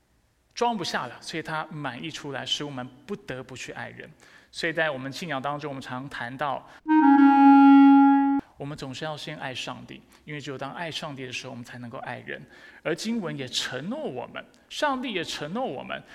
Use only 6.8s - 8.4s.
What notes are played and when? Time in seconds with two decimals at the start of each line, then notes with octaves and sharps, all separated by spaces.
6.88 D#4
7.02 C#4
7.17 C#4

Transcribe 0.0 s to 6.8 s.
装不下了，所以它满溢出来，使我们不得不去爱人。所以在我们信仰当中，我们常谈到，